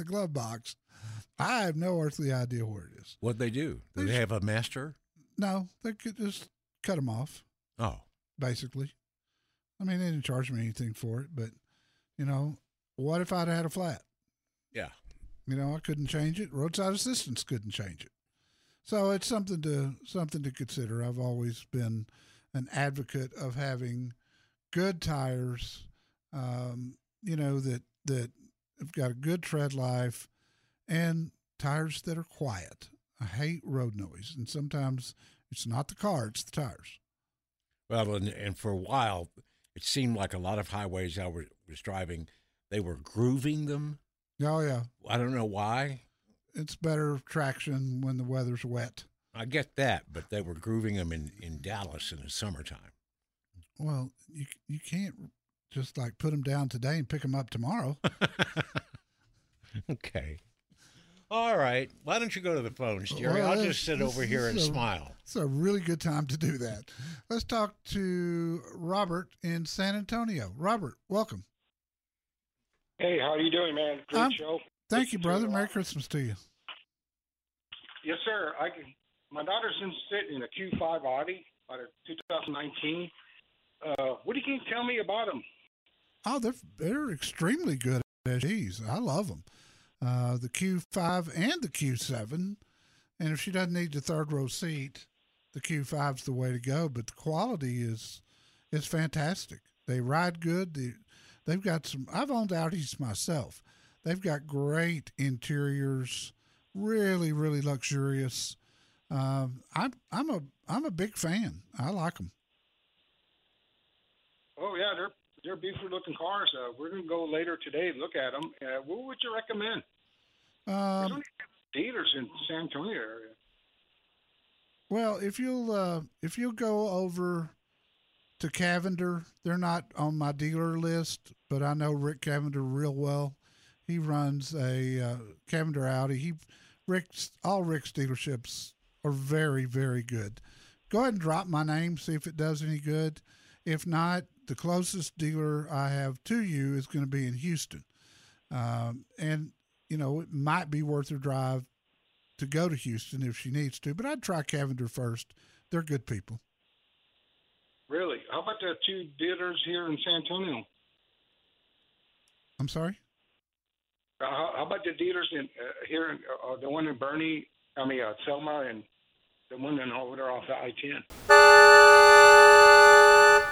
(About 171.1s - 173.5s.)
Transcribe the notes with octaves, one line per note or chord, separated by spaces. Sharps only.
G#4 D5 A5 F#6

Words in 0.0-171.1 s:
the glove box, I have no earthly idea where it is. What they do? Do they have a master? No, they could just cut them off, Oh, basically. I mean, they didn't charge me anything for it, but you know, what if I'd had a flat? yeah. You know, I couldn't change it. Roadside assistance couldn't change it. So it's something to something to consider. I've always been an advocate of having good tires, um, you know that that have got a good tread life, and tires that are quiet. I hate road noise, and sometimes it's not the car; it's the tires. Well, and, and for a while, it seemed like a lot of highways I was, was driving, they were grooving them. Oh yeah, I don't know why. it's better traction when the weather's wet. I get that, but they were grooving them in, in Dallas in the summertime. Well, you you can't just like put them down today and pick them up tomorrow. Okay. All right. Why don't you go to the phones, Jerry? Well, I'll just sit this- over here and a- smile. It's a really good time to do that. Let's talk to Robert in San Antonio. Robert, welcome. Hey, how are you doing, man? Great Um, show. Thank you, brother. Merry. Christmas to you. Yes, sir. I can, my daughter's in sitting in a Q5 Audi out of 2019. Uh, what can you can tell me about them? Oh, they're they're extremely good SUVs. I love them. Uh, the Q5 and the Q7. And if she doesn't need the third row seat, the Q5 is the way to go. But the quality is is fantastic. They ride good. They, they've got some. I've owned Audis myself. They've got great interiors, really, really luxurious. Um, I'm I'm a I'm a big fan. I like them. Oh yeah, they're they're beautiful looking cars. Uh, we're gonna go later today and look at them. Uh, what would you recommend? There's Um, only dealers in San Antonio area. Well, if you'll uh, if you'll go over to Cavender, they're not on my dealer list, but I know Rick Cavender real well. He runs a uh, Cavender Audi. He Rick's all Rick's dealerships are very very good. Go ahead and drop my name, see if it does any good. If not, the closest dealer I have to you is going to be in Houston, um, and you know it might be worth a drive to go to Houston if she needs to, but I'd try Cavender first. They're good people. Really? How about the two dealers here in San Antonio? I'm sorry. Uh, how, how about the dealers in uh, here? In, uh, the one in Boerne, I mean uh, Selma, and the one in over there off the I-10,